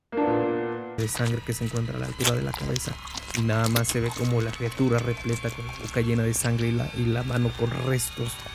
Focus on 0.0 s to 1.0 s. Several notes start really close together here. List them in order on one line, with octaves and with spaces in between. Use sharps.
A#3 D4 B3 A#2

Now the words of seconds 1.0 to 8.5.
de sangre que se encuentra a la altura de la cabeza. Y nada más se ve como la criatura repleta con la boca llena de sangre y la, y la mano con restos